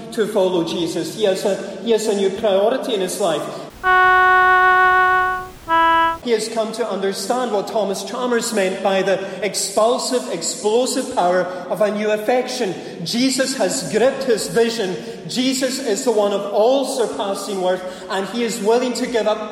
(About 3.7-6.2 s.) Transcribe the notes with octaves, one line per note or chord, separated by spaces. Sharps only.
F#4
E4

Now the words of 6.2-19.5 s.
He has come to understand what Thomas Chalmers meant by the expulsive, explosive power of a new affection. Jesus has gripped his vision. Jesus is the one of all surpassing worth, and he is willing to give up